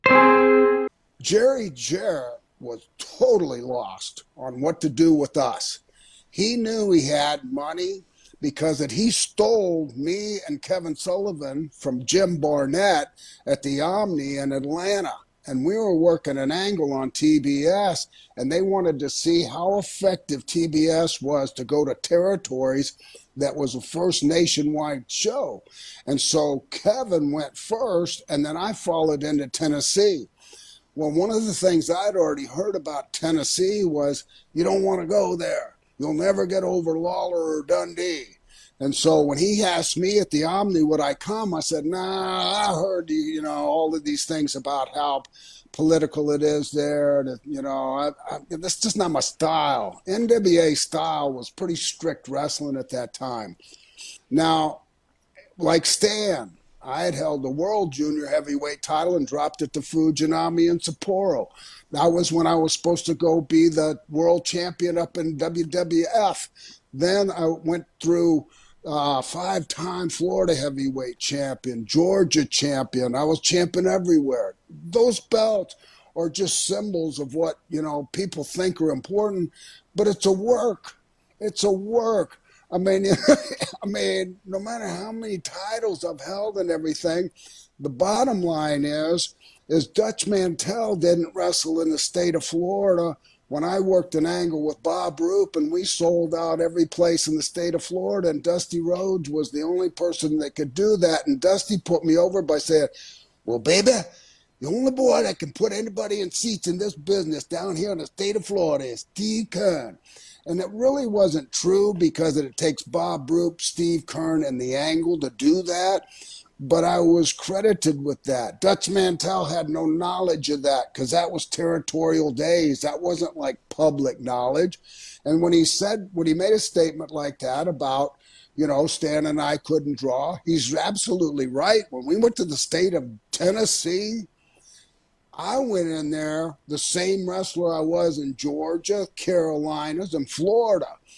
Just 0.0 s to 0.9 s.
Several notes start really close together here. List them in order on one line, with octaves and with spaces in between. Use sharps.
C5 C4 G#4